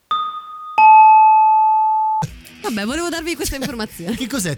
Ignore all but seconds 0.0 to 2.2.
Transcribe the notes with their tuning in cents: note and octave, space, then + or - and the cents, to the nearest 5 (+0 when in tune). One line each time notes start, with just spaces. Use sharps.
D#6 -5
A5 -20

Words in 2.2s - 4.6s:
Vabbè, volevo darvi questa informazione. Che cos'è?